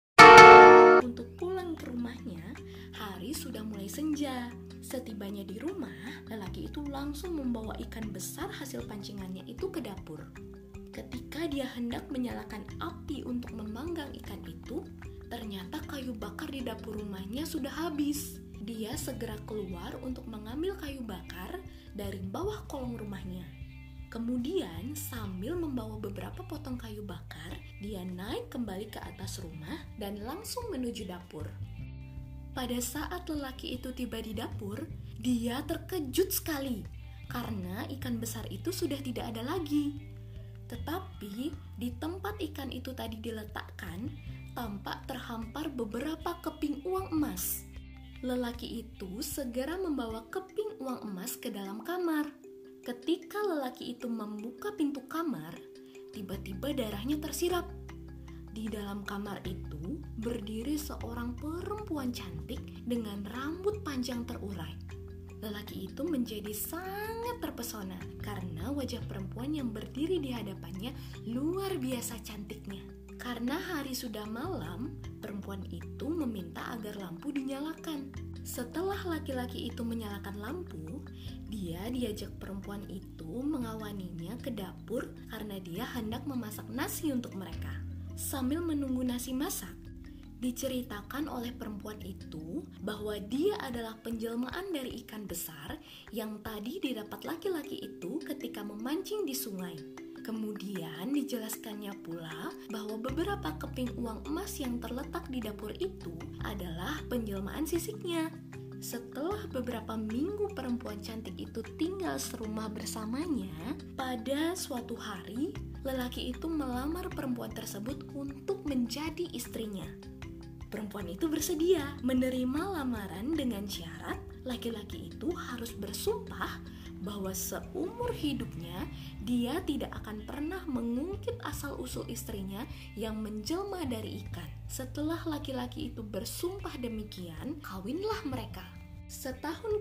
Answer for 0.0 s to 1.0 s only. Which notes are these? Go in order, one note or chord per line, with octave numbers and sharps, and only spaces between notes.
A#3 D#4 F#4 A4 A#4
A4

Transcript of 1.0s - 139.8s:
untuk pulang ke rumahnya, hari sudah mulai senja. Setibanya di rumah, lelaki itu langsung membawa ikan besar hasil pancingannya itu ke dapur. Ketika dia hendak menyalakan api untuk memanggang ikan itu, ternyata kayu bakar di dapur rumahnya sudah habis. Dia segera keluar untuk mengambil kayu bakar dari bawah kolong rumahnya. Kemudian, sambil membawa beberapa potong kayu bakar, dia naik kembali ke atas rumah dan langsung menuju dapur. Pada saat lelaki itu tiba di dapur, dia terkejut sekali karena ikan besar itu sudah tidak ada lagi. Tetapi di tempat ikan itu tadi diletakkan, tampak terhampar beberapa keping uang emas. Lelaki itu segera membawa keping uang emas ke dalam kamar. Ketika lelaki itu membuka pintu kamar, tiba-tiba darahnya tersirap. Di dalam kamar itu berdiri seorang perempuan cantik dengan rambut panjang terurai. Lelaki itu menjadi sangat terpesona karena wajah perempuan yang berdiri di hadapannya luar biasa cantiknya. Karena hari sudah malam, perempuan itu meminta agar lampu dinyalakan. Setelah laki-laki itu menyalakan lampu, dia diajak perempuan itu mengawaninya ke dapur karena dia hendak memasak nasi untuk mereka. Sambil menunggu nasi masak, diceritakan oleh perempuan itu bahwa dia adalah penjelmaan dari ikan besar yang tadi didapat laki-laki itu ketika memancing di sungai. Kemudian dijelaskannya pula bahwa beberapa keping uang emas yang terletak di dapur itu adalah penjelmaan sisiknya. Setelah beberapa minggu perempuan cantik itu tinggal serumah bersamanya, pada suatu hari lelaki itu melamar perempuan tersebut untuk menjadi istrinya. Perempuan itu bersedia menerima lamaran dengan syarat laki-laki itu harus bersumpah bahwa seumur hidupnya dia tidak akan pernah mengungkit asal-usul istrinya yang menjelma dari ikan. Setelah laki-laki itu bersumpah demikian, kawinlah mereka. Setahun